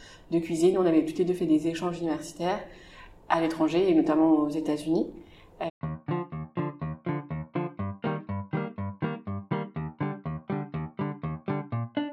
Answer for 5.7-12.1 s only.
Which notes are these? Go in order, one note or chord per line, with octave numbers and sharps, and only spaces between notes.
D#2
D3 F3
D#2
D3 F3
D#2
D3 F3
D#2
D3 F3
G2
D#3 G3 A#3
G2
D#3 G3 A#3
G2
D#3 G3 A#3
G2
D#3 G3 A#3
D#2
D3 G3
D#2
D3 G3
D#2
D3 G3
D#2
D3 G3
A#2
D4